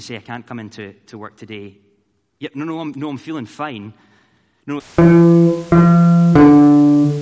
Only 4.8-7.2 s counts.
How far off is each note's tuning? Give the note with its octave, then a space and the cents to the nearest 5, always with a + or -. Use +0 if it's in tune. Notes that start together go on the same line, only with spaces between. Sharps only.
E3 +45
F3 -40
D3 -10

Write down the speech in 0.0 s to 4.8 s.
say I can't come into to work today. Yeah, no, no, I'm, no, I'm feeling fine. No,